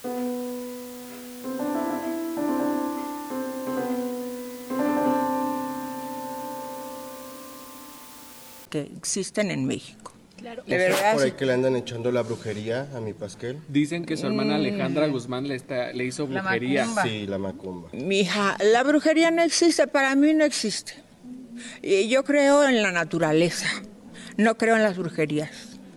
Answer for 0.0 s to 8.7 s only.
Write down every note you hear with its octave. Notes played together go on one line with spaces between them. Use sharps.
B3
C4
D4
E4
E4
D4
C4
D4
C4
C4
B3
C4
D4
C4
D4
C4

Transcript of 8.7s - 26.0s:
que existen en México. De ¿No será verdad, por ahí que le andan echando la brujería a mi Pasquel? Dicen que su hermana Alejandra Guzmán le, está, le hizo brujería. Sí, la macumba. Mija, la brujería no existe, para mí no existe. Y yo creo en la naturaleza, no creo en las brujerías.